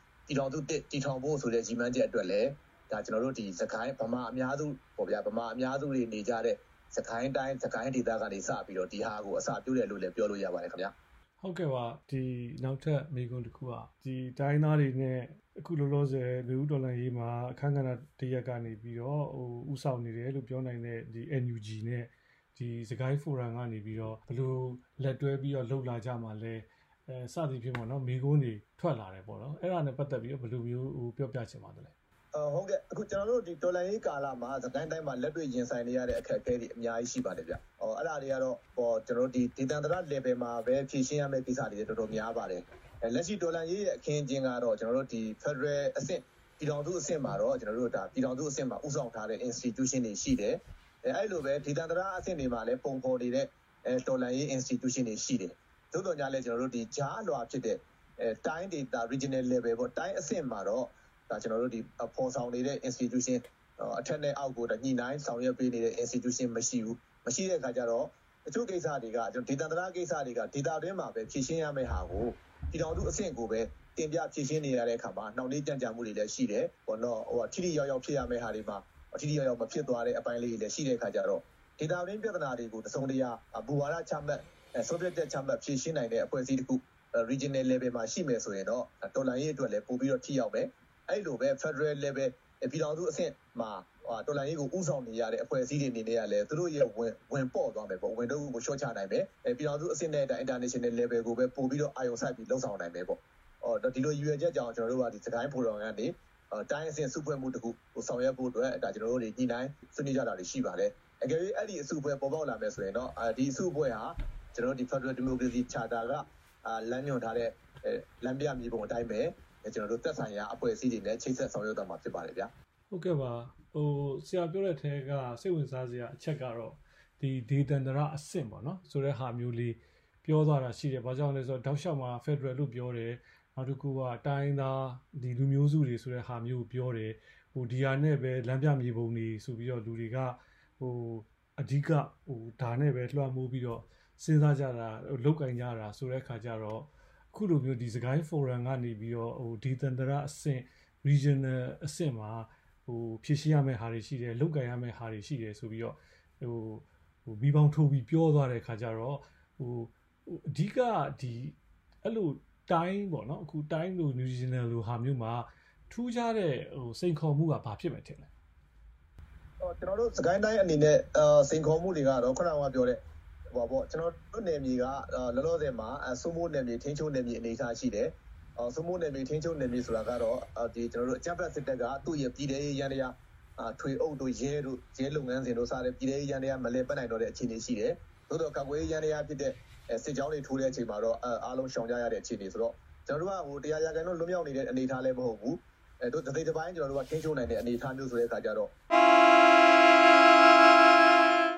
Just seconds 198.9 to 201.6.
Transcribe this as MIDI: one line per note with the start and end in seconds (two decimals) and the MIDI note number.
198.91 201.55 61
198.91 201.55 64
198.91 201.55 65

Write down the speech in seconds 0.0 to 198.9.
တည်ထောင်သူတည်ထောင်ဖို့ဆိုတဲ့ရီမန်းချက်အတွက်လည်းဒါကျွန်တော်တို့ဒီစကိုင်းဗမာအများစုပေါ့ဗျာဗမာအများစုတွေနေကြတဲ့စကိုင်းတိုင်းစကိုင်းဒေသကနေစပြီးတော့ဒီဟာကိုအစပြုတယ်လို့လည်းပြောလို့ရပါတယ်ခင်ဗျာဟုတ်ကဲ့ပါဒီနောက်ထပ်မိကွန်းတစ်ခုကဒီတိုင်းသားတွေနဲ့အခုလောလောဆယ်လူဦးဒေါ်လာရေးမှာအခန်းကဏ္ဍ တရက်ကနေပြီးတော့ဟိုဥဆောင်နေတယ်လို့ပြောနိုင်တဲ့ဒီ NUG နဲ့ ဒီစကိုင်းဖိုရမ်ကနေပြီးတော့ဘလို့လက်တွဲပြီးတော့လှုပ်လာကြမှာလဲအဲစသည်ဖြင့်ပေါ့နော်မိကုန်းတွေထွက်လာတယ်ပေါ့နော်အဲ့ဒါနဲ့ပတ်သက်ပြီးတော့ဘယ်လိုမျိုးဟိုပြောပြချင်ပါတယ်လဲ ဟုတ်ကဲ့အခုကျွန်တော်တို့ဒီဒေါ်လာရေးကာလမှာစကိုင်းတိုင်းမှာလက်တွေ့ရင်ဆိုင်နေရတဲ့အခက်အခဲတွေအများကြီးရှိပါတယ်ဗျ။ဟောအဲ့ဒါတွေကတော့ဟောကျွန်တော်တို့ဒီဒေသန္တရ level မှာပဲဖြည့်ရှင်းရမယ့်ကိစ္စတွေတော်တော်များပါတယ်။ အဲလက်ရှိဒေါ်လာရေးရဲ့အခင်းအကျင်းကတော့ကျွန်တော်တို့ဒီ Federal အဆင့် ပြည်တော်စုအဆင့်မှာတော့ကျွန်တော်တို့ဒါပြည်တော်စုအဆင့်မှာဥဆောင်ထားတဲ့ institution တွေရှိတယ်။ အဲအဲ့လိုပဲဒေသန္တရအဆင့်တွေမှာလည်းပုံပေါ်နေတဲ့ အဲဒေါ်လာရေး institution တွေရှိတယ်။ သို့တော်ညာလည်းကျွန်တော်တို့ဒီဂျားလွှာဖြစ်တဲ့ အဲတိုင်း data regional level ပေါ့တိုင်းအဆင့်မှာတော့ ဒါကျွန်တော်တို့ဒီ ပေါ်ဆောင်နေတဲ့ institution အထက်နဲ့အောက်ကိုညှိနှိုင်းဆောင်ရွက်ပေးနေတဲ့ institution မရှိဘူးမရှိတဲ့အခါကျတော့ အချို့ကိစ္စတွေကကျွန်တော်ဒေတာတရာကိစ္စတွေကဒေတာတွင်းမှာပဲဖြည့်ရှင်းရမယ့်ဟာကိုပြည်တော်စုအဆင့်ကိုပဲတင်ပြဖြည့်ရှင်းနေရတဲ့အခါမှာနှောင့်နှေးကြံ့ကြာမှုတွေလည်းရှိတယ်ဘောနော်ဟိုထိထိရောက်ရောက်ဖြစ်ရမယ့်ဟာတွေမှာထိထိရောက်ရောက်မဖြစ်သွားတဲ့အပိုင်းလေးတွေလည်းရှိတဲ့အခါကျတော့ဒေတာတွင်းပြဿနာတွေကိုတစုံတရာဘူဝါဒချမှတ် soviet ချမှတ်ဖြည့်ရှင်းနိုင်တဲ့အဖွဲ့အစည်းတစ်ခု regional level မှာရှိမယ်ဆိုရင်တော့တော်လန်ရေးအတွက်လည်းပို့ပြီးတော့ထိရောက်မယ် အဲ့လိုပဲ Federal level ပြည်တော်စုအဆင့်မှာတော်လိုင်းရေးကိုဥဆောင်နေရတဲ့အဖွဲ့အစည်းတွေအနေနဲ့ကလည်းသူတို့ရဲ့ဝင်ဝင်ပေါ့သွားမယ်ပေါ့ဝင်တော့ကိုရှော့ချနိုင်မယ် ပြည်တော်စုအဆင့်နဲ့ international level ကိုပဲပို့ပြီးတော့အာရုံစိုက်ပြီးလှုပ်ဆောင်နိုင်မယ်ပေါ့ အော်ဒီလိုရွေချက်ကြောင့်ကျွန်တော်တို့ကဒီစကိုင်းဖိုတော်ကနေတိုင်းအဆင့်စုဖွဲ့မှုတခုကိုဆောင်ရွက်ဖို့အတွက်ဒါကျွန်တော်တို့တွေညှိနှိုင်းဆွေးနွေးကြတာတွေရှိပါတယ်အကယ်၍အဲ့ဒီအစုဖွဲ့ပေါ်ပေါက်လာမယ်ဆိုရင်တော့ဒီအစုဖွဲ့ဟာ ကျွန်တော်တို့ဒီ Federal Democracy Charter က လမ်းညွှန်ထားတဲ့လမ်းပြမြေပုံအတိုင်းပဲကျွန်တော်တို့သက်ဆိုင်ရာအဖွဲ့အစည်းတွေနဲ့ချိတ်ဆက်ဆောင်ရွက်တော့မှာဖြစ်ပါတယ်ဗျာဟုတ်ကဲ့ပါဟိုဆရာပြောတဲ့ထဲကစိတ်ဝင်စားစရာအချက်ကတော့ဒီဒေသန္တရအဆင့်ပေါ့နော်ဆိုတဲ့ဟာမျိုးလေး ပြောသွားတာရှိတယ်ဘာကြောင့်လဲဆိုတော့တောက်လျှောက်မှာ Federal လို့ပြောတယ် နောက်တစ်ခုကတိုင်းသားဒီလူမျိုးစုတွေဆိုတဲ့ဟာမျိုးပြောတယ်ဟိုဒီဟာနဲ့ပဲလမ်းပြမြေပုံတွေဆိုပြီးတော့လူတွေကဟိုအဓိကဟိုဒါနဲ့ပဲလွှမ်းမိုးပြီးတော့စဉ်းစားကြတာလောက်ကင်ကြတာဆိုတဲ့ခါကျတော့ ခုလိုမျိုးဒီစကိုင်း forum ကနေပြီးတော့ဟိုဒီတန်တရာအဆင့် regional အဆင့်မှာ ဟိုဖြည့်ရှင်းရမယ့်ဟာတွေရှိတယ်လုတ်ကန်ရမယ့်ဟာတွေရှိတယ်ဆိုပြီးတော့ဟိုဟိုမိပေါင်းထိုးပြီးပြောသွားတဲ့ခါကျတော့ဟိုအဓိကဒီအဲ့လို တိုင်းပေါ့နော်အခုတိုင်းလို new regional လိုဟာမျိုးမှာ ထူးခြားတဲ့ဟိုစိန်ခေါ်မှုကဘာဖြစ်မယ်ထင်လဲဟောကျွန်တော်တို့စကိုင်းတိုင်းအနေနဲ့အာစိန်ခေါ်မှုတွေကတော့ခုနကပြောတဲ့ဟောပေါ့ကျွန်တော်တို့နယ်မြေကလောလောဆယ်မှာစုမိုးနယ်မြေထင်းချုံနယ်မြေအနေအထားရှိတယ်အော်စုမိုးနယ်မြေထင်းချုံနယ်မြေဆိုတာကတော့ဒီကျွန်တော်တို့အကြမ်းဖက်စစ်တပ်ကသူ့ရဲ့ပြည်ထောင်ရန်တရားအထွေအုပ်တို့ရဲတို့ရဲလုပ်ငန်းစဉ်တို့စတဲ့ပြည်ထောင်ရန်တရားမလဲပတ်နိုင်တော့တဲ့အခြေအနေရှိတယ်သို့တော့ကကွေးရန်တရားဖြစ်တဲ့စစ်ကြောင်းတွေထိုးတဲ့အချိန်မှာတော့အားလုံးရှောင်ကြရတဲ့အခြေအနေဆိုတော့ကျွန်တော်တို့ကဟိုတရားရကန်တော့လွတ်မြောက်နေတဲ့အနေအထားလည်းမဟုတ်ဘူးအဲတို့တသိတစ်ပိုင်းကျွန်တော်တို့ကထင်းချုံနိုင်တဲ့အနေအထားမျိုးဆိုတဲ့အခါကျတော့